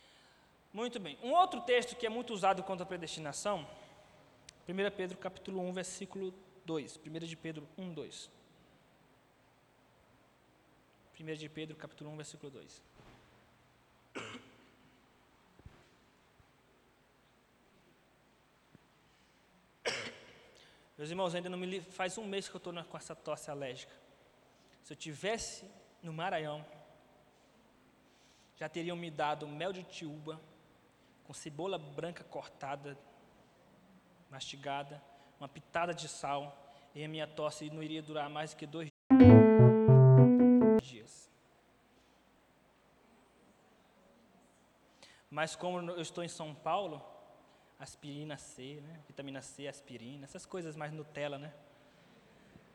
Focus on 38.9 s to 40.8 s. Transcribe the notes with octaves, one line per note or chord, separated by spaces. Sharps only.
C4
G2 B3
A2 A3
B2
C3
B3
B3
A3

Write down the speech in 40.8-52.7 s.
dias. Mas como eu estou em São Paulo, aspirina C, né? vitamina C, aspirina, essas coisas mais Nutella, né?